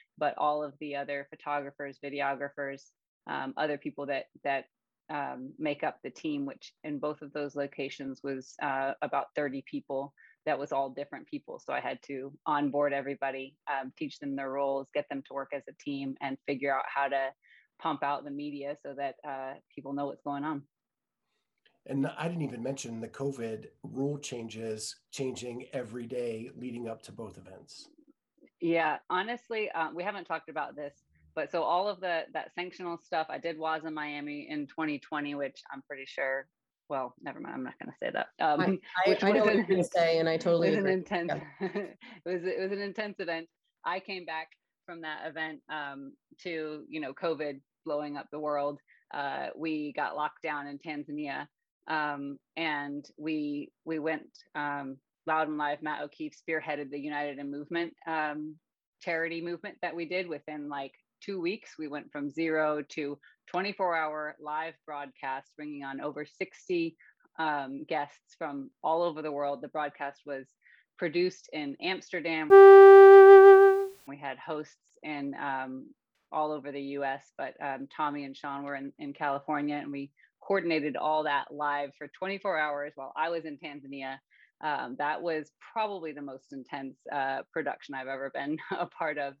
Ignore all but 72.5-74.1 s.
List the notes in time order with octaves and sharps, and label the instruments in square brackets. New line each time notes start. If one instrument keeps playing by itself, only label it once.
[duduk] G4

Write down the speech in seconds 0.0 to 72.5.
But all of the other photographers, videographers, um, other people that that um, make up the team, which in both of those locations was uh, about 30 people. That was all different people. So I had to onboard everybody, um, teach them their roles, get them to work as a team, and figure out how to pump out the media so that uh, people know what's going on. And I didn't even mention the COVID rule changes changing every day leading up to both events. Yeah, honestly, uh, we haven't talked about this, but so all of the that sanctional stuff, I did was in Miami in 2020, which I'm pretty sure. Well, never mind. I'm not going to say that. Um, I, I, I know what you're going to say, and I totally it was agree. An intense, yeah. it was it was an intense event. I came back from that event um, to you know COVID blowing up the world. Uh, we got locked down in Tanzania um, and we we went um, loud and live. Matt O'Keefe spearheaded the United in Movement um, charity movement that we did within like two weeks. We went from zero to 24 hour live broadcast, bringing on over 60 um, guests from all over the world. The broadcast was produced in Amsterdam.